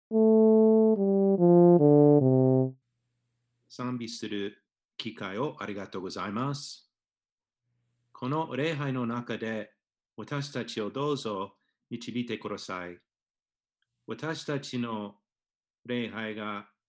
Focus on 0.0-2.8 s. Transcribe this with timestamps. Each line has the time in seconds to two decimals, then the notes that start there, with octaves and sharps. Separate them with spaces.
0.14 A3
0.97 G3
1.39 F3
1.79 D3
2.21 C3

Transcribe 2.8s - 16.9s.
賛美する機会をありがとうございます。この礼拝の中で私たちをどうぞ導いてください。私たちの礼拝が